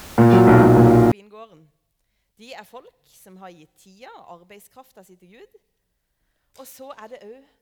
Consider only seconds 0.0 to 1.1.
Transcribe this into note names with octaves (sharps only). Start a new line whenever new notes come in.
A#2
F#3
B1
B1
A#2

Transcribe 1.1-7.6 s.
vingården. De er folk som har gitt tida og arbeidskrafta si til Gud. Og så er det òg